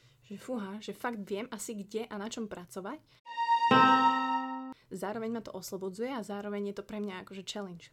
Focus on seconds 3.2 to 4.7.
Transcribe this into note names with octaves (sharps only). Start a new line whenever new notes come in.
A#5
C4